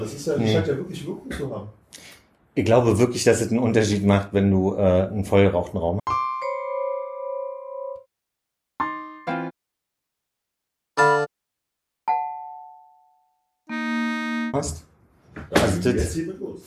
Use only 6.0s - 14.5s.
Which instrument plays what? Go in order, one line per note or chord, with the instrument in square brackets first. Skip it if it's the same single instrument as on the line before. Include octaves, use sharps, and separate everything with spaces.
[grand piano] C6 D6
[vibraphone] C5 C#5 B5
[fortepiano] D#4 [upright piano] C6 D6 A6
[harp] E3 C4 F4 [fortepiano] B4 F5 G5
[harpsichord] D3 F5 A5 [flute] B5
[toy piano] F#5 A5
[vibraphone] A#3 [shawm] D#4